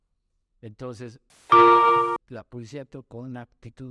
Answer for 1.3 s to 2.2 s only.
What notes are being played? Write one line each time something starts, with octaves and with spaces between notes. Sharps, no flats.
F4 A#4 D6